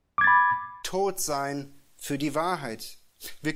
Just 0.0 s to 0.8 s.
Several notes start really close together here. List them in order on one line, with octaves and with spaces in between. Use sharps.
D6 G#6 A6 B5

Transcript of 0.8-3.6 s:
tot sein für die Wahrheit. Wir